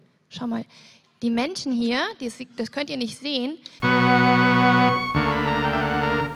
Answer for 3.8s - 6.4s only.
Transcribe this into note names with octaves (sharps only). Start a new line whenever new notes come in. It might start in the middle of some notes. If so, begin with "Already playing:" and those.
B2 F#3 B3 C#6
D2 D3 A#3 C#6
B5
A#5
G5
E5
F#5
A#4